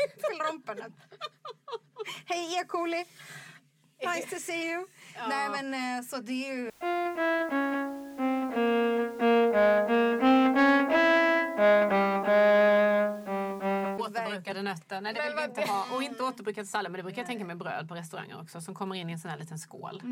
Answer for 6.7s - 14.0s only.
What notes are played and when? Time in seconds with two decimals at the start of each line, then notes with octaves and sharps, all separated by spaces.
6.83 F4
7.17 E4
7.51 C#4
8.19 C4
8.52 A#3
9.20 A#3
9.54 G#3
9.89 A#3
10.22 C4
10.57 C#4
10.91 E4
11.59 G#3
11.92 G3
12.25 G#3
13.27 G3
13.62 G3